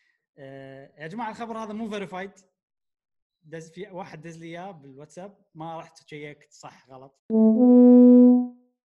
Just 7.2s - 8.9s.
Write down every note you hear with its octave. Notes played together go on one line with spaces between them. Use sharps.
A3
B3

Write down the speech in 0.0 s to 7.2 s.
يا جماعة الخبر هذا مو verified دز في واحد دز لي إياه بالواتساب. ما رحت شيكت صح غلط.